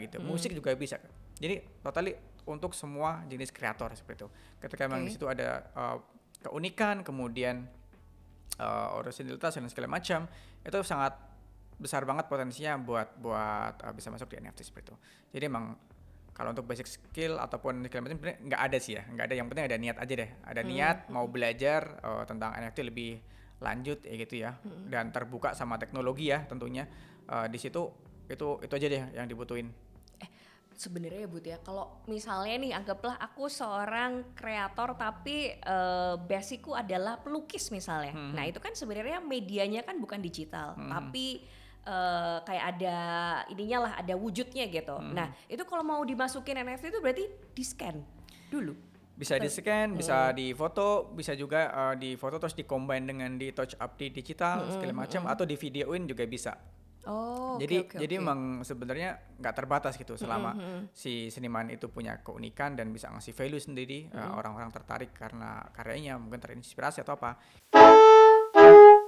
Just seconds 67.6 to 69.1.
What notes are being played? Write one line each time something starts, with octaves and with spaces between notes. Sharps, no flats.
C#4 E4 A4
E4 G#4